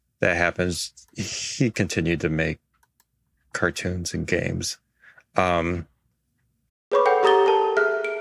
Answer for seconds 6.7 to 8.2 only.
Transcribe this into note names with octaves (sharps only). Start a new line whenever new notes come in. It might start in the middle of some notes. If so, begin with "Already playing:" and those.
G#4 B4 C#5 B5 C#6 D6
A4 F#5 G5 G6
G4 A4 A#5 D#6 A6 G7
A4 A#4 A5
G#4 E5 F6 F#6
D7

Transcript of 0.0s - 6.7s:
that happens, he continued to make cartoons and games. Um,